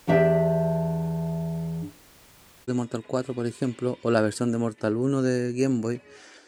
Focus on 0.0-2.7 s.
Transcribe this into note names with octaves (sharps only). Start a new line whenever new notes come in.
E2 D4 G4 E5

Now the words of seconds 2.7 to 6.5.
de Mortal 4, por ejemplo, o la versión de Mortal 1 de Game Boy.